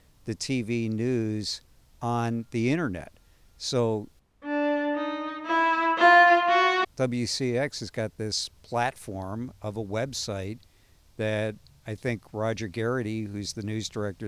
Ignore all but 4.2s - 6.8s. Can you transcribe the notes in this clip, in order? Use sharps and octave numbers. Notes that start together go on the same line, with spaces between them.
D4
D#4
E4
F4
F#4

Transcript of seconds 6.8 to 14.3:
WCAX has got this platform of a website that I think Roger Garrity, who's the news director